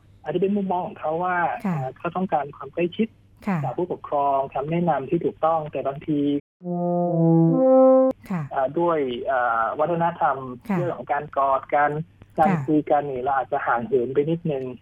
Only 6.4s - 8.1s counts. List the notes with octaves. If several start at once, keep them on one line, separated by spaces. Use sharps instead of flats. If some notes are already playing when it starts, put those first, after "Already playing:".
F3
E3
C4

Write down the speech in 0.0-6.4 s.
อาจจะเป็นมุมมองของเขาว่าค่ะอ่าเขาต้องการความใกล้ชิดค่ะจากผู้ปกครองคำแนะนำที่ถูกต้องแต่บางที